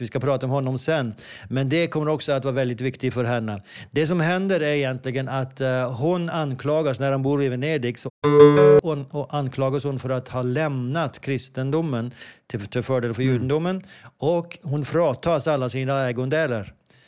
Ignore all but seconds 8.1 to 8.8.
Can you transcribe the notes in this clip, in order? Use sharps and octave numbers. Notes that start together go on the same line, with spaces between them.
D3
D3
F#3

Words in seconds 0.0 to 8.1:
Vi ska prata om honom sen. Men det kommer också att vara väldigt viktigt för henne. Det som händer är egentligen att eh, hon anklagas, när hon bor i Venedig, så